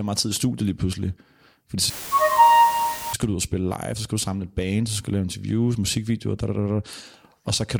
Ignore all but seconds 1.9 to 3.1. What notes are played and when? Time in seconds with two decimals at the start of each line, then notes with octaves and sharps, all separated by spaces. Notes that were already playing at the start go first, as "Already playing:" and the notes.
2.11 C#6
2.19 D#5
2.28 C6
2.36 A#5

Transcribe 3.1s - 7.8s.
skal du ud og spille live, så skal du samle et band, så skal du lave interviews, musikvideoer, da, da, da, da. og så kan